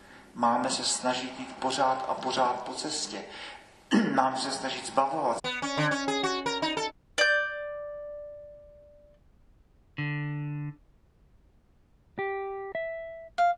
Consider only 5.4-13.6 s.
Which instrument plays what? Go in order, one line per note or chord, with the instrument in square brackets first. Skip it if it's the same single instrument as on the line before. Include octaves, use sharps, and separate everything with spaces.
[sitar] B3
C#4
D3
C#4
G#4
F#4
A#4
D#4
A4
[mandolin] D5 G6
[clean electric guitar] D3
G4
E5
[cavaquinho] F5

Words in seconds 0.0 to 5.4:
Máme se snažit jít pořád a pořád po cestě. Máme se snažit zbavovat